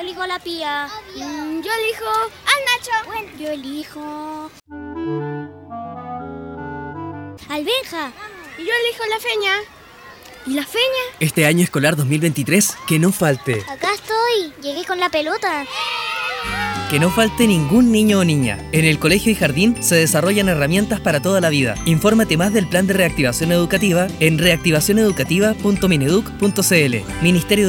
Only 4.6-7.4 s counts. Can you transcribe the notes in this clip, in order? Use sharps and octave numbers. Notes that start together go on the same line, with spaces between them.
E2 D4
E4
D3
D4
F#2
A#3
E3
B3
E2 C#4
D3 D4
G2 E4
D4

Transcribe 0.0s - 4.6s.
elijo a la Pía. Mm, yo elijo al Nacho. Bueno, yo elijo